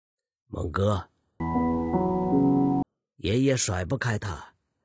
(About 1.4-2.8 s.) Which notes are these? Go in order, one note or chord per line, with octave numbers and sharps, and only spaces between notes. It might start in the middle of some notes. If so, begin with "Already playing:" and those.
Already playing: E2 B5
B3
F#3
C#3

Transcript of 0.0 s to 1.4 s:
猛哥，